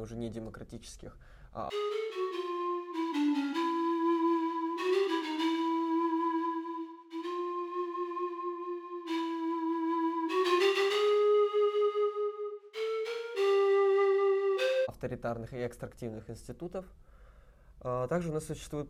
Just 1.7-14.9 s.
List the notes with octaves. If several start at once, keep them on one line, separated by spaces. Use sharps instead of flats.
G#4
A4
F#4
F4
E4
D4
C#4
E4
F#4
G4
E4
D#4
E4
E4
F4
E4
F#4
F4
G4
G4
G#4
A4
A#4
G4
C5